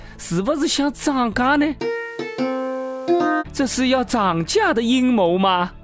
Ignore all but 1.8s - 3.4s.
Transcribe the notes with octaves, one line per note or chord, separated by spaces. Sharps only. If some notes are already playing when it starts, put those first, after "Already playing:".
A#4
A4
C4
F4
D#4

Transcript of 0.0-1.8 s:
是不是想涨价呢？